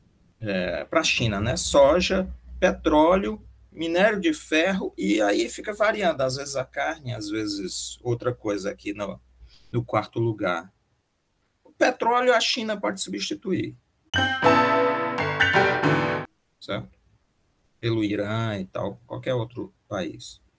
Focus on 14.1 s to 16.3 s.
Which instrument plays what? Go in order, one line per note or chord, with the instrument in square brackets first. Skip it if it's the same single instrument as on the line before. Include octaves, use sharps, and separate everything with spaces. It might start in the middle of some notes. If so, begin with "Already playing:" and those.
[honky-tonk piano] C4 G6 F#7
A#1 C#3 B3 E4 A5
G1 C7
F#6 G6 A6 B6 C#7 F7
F1 B1 G3 G5
D#2 G#2 B2 D3 E3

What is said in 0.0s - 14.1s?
é, para a China, né? Soja, petróleo, minério de ferro, e aí fica variando, às vezes a carne, às vezes outra coisa aqui no, no quarto lugar petróleo a China pode substituir,